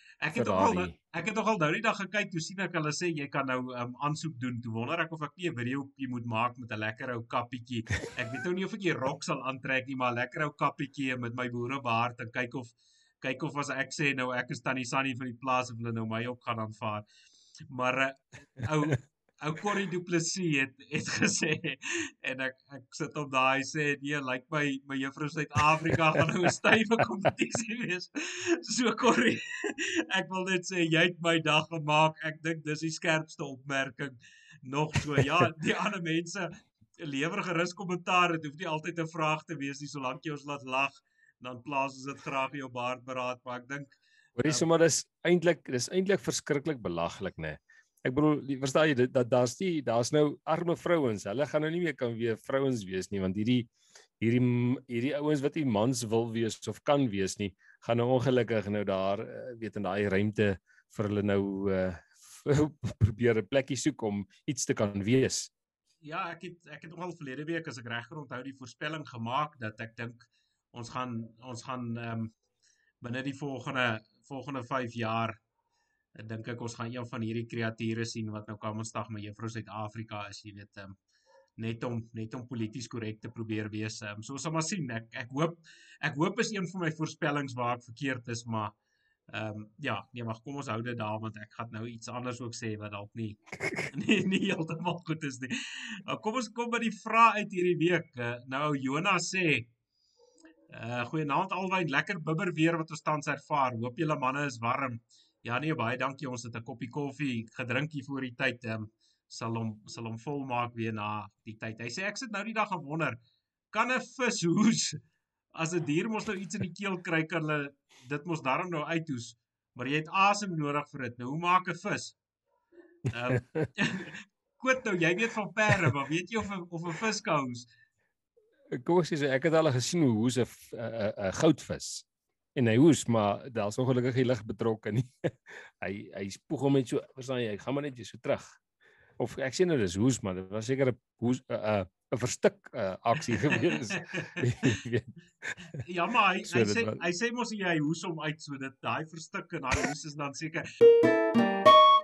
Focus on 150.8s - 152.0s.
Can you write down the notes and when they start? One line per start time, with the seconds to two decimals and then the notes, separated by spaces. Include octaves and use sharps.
150.81 A#4
151.03 E4 A4
151.34 G3 A#3
151.66 D#5 C#6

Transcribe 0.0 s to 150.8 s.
Ek het nog al ek het nog al nou die dag gekyk toe sien ek hulle sê jy kan nou um, aansoek doen. Toe wonder ek of ek nie 'n videoetjie moet maak met 'n lekker ou kappietjie. Ek weet nou nie of ek die rok sal aantrek nie, maar 'n lekker ou kappietjie met my boerebaard en kyk of kyk of as ek sê nou ek is tannie Sunny van die plaas of hulle nou my ook gaan aanvaar. Maar uh, ou ou Corrie Du Plessis het het gesê en ek ek sit op daai sê nee, lyk my my juffrou Suid-Afrika gaan nou 'n stywe kompetisie wees. So Corrie, ek wil net sê jy het my dag gemaak. Ek dink dis die skerpste opmerking nog so. Ja, die ander mense lewer gerus kommentaar. Dit hoef nie altyd 'n vraag te wees nie, solank jy ons laat lag, dan plaas ons dit graag in jou baard beraad, maar ek dink Hoorie Ja. sommer dis eintlik dis eintlik verskriklik belaglik nê. Ek bedoel, die- verstaan jy dit dat daar's nie daar's nou arme vrouens. Hulle gaan nou nie meer kan weer vrouens wees nie want hierdie hierdie hierdie ouens wat nie mans wil wees of kan wees nie, gaan nou ongelukkig nou daar eh, weet in daai ruimte vir hulle nou uh probeer 'n plekkie soek om iets te kan wees. Ja, ek het ek het nogal verlede week as ek reg onthou die voorspelling gemaak dat ek dink ons gaan ons gaan um, binne die volgende volgende 5 jaar ek dink ek ons gaan een van hierdie kreature sien wat nou Kamersdag met Juffrou Suid-Afrika is, jy weet, ehm um, net om net om polities korrek te probeer wees. Um, so ons sal maar sien. Ek ek hoop ek hoop is een van my voorspellings waar ek verkeerd is, maar ehm um, ja, nee, maar kom ons hou dit daar want ek gaan nou iets anders ook sê wat dalk nie nie nie heeltemal goed is nie. Nou kom ons kom by die vraag uit hierdie week. Uh, nou Jonas sê Uh goeienaand albei, lekker bibber weer wat ons tans ervaar. Hoop julle manne is warm. Ja nee, baie dankie. Ons het 'n koppie koffie gedrink hier voor die tyd. Ehm um, sal hom sal hom volmaak weer na die tyd. Hy sê ek sit nou die dag en wonder, kan 'n vis hoes as 'n dier mos nou iets in die keel kry kan hulle dit mos darm nou uithoes. Maar jy het asem nodig vir dit. Nou hoe maak 'n vis? Ehm um, Koot nou, jy weet van perde, maar weet jy of of 'n vis kan hoes? Kom ek sê ek het al gesien hoe hoes 'n- 'n goudvis en hy hoes maar daar's ongelukkig nie lig betrokke nie. hy hy spoeg hom net so, verstaan jy, hy gaan maar net so terug. Of ek sê nou dis hoes maar dit was seker 'n hoes 'n 'n 'n verstik uh, aksie gewees. Ja, maar hy So hy sê hy sê mos jy hoes hom uit so dit daai verstik en daai hoes is dan seker.